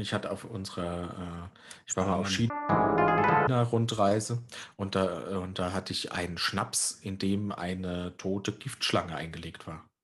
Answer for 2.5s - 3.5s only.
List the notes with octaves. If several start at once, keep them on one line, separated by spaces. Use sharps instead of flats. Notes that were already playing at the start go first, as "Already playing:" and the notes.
Already playing: D4
A1 G#2 E3 G#3
F4
G#4
A4
B4
D3 F3 G#3 A4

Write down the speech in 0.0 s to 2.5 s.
Ich hatte auf unserer, äh, ich war mal auf Stalin.